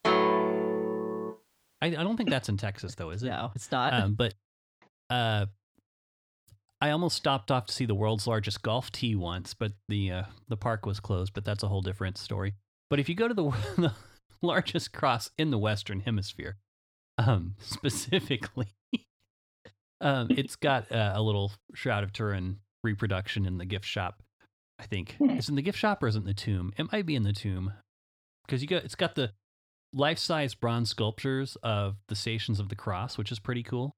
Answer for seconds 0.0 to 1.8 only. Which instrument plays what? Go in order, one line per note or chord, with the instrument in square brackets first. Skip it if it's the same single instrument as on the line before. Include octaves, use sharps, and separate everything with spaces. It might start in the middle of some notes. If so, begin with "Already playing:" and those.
[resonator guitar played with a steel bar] A2 F#3 A3 B3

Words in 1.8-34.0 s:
I, I don't think that's in Texas though, is it? No, it's not. um, but uh, I almost stopped off to see the world's largest golf tee once, but the uh, the park was closed. But that's a whole different story. But if you go to the, the largest cross in the Western Hemisphere, um, specifically, um, it's got uh, a little Shroud of Turin reproduction in the gift shop. I think it's in the gift shop or is it in the tomb? It might be in the tomb because you got it's got the life size bronze sculptures of the stations of the cross, which is pretty cool.